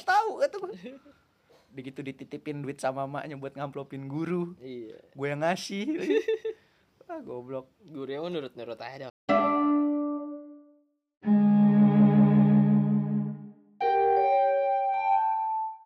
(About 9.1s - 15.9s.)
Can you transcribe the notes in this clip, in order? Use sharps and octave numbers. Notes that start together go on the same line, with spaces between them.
D4 E5
D3 G#3
G4 A#4 F#5 G5
C#5
A5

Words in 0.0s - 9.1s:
tahu kata gue. Begitu dititipin duit sama maknya buat ngamplopin guru. Iya. Gue yang ngasih. Ah goblok. Gurunya mah nurut-nurut aja